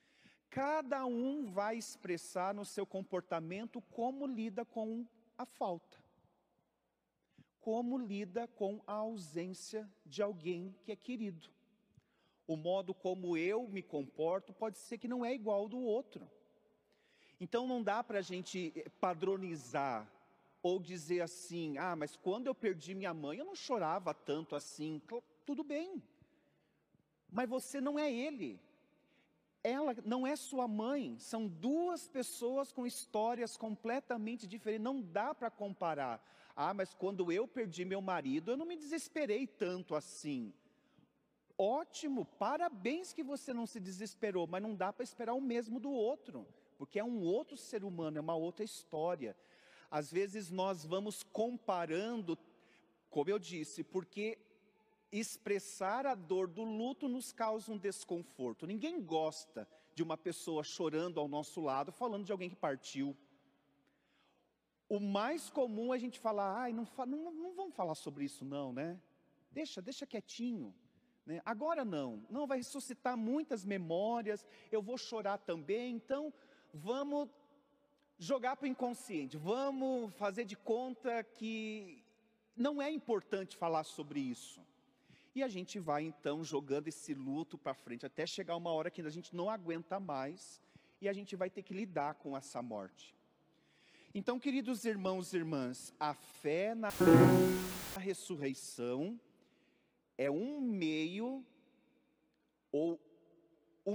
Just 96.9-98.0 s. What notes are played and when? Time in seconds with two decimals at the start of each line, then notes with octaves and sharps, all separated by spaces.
97.00 F#3
97.07 E3
97.13 C3
97.20 F#3